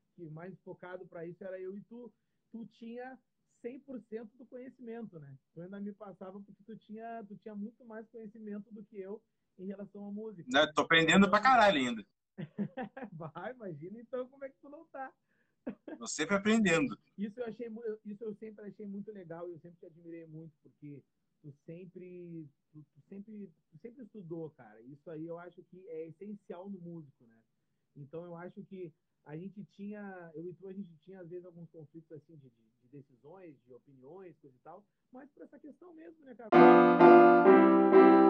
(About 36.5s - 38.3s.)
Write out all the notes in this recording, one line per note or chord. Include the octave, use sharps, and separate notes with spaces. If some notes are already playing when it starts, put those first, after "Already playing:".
F3 B3 D4 F4
F3 B3 D4 F4
G3 C4 E4 G4
G3 C4 E4 G4